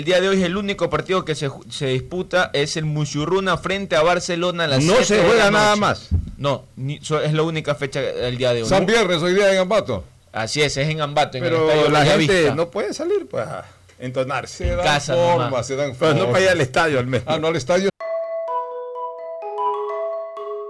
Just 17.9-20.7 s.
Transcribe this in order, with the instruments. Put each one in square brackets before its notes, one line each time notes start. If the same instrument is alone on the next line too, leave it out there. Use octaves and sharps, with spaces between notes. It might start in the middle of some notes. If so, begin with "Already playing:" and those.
[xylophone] E5 C#6
E5
B4 B5
B4
E5 B5
E5
G#4 G#5
B5
G#4
C#6
E5 C#6
E5
G#4 C#6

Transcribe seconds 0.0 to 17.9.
día de hoy es el único partido que se, se disputa, es el Muchurruna frente a Barcelona a las No 7 se juega nada más. No, ni- so- es la única fecha del día de hoy. San Viernes, hoy día en Ambato. Así es, es en Ambato, en el Pero estadio la gente no puede salir pues a entonarse. Se dan casa nomás. se dan Pero no para ir al estadio al menos. Ah, no, al estadio